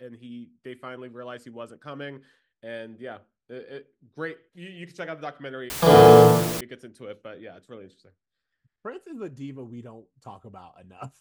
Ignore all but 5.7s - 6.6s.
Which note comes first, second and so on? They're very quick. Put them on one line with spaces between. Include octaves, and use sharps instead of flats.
E3 D3 A#2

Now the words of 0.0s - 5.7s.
And he, they finally realized he wasn't coming. And yeah, it, it, great. You, you can check out the documentary.